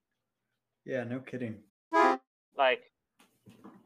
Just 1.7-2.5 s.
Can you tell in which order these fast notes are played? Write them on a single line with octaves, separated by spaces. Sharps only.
E4 G#4 F4 G4 C4